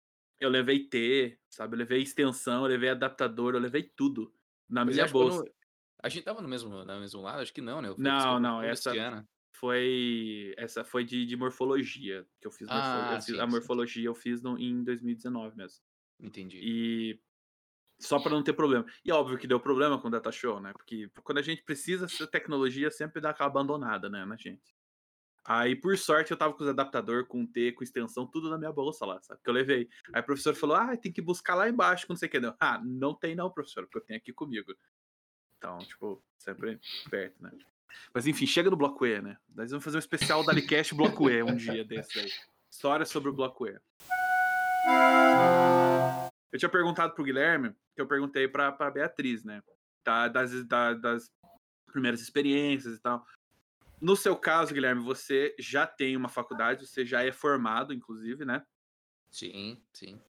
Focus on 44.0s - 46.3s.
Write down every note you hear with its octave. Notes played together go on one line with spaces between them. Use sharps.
F#5
C4 E4 F5
C3 F3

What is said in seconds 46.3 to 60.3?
Eu tinha perguntado pro Guilherme, que eu perguntei pra, pra Beatriz, né? Tá, das, da- das primeiras experiências e tal. No seu caso, Guilherme, você já tem uma faculdade, você já é formado, inclusive, né? Sim, sim.